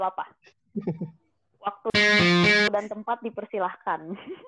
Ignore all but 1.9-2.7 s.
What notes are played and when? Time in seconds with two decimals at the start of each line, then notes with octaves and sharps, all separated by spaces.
1.95 G#3
2.19 F3
2.43 G#3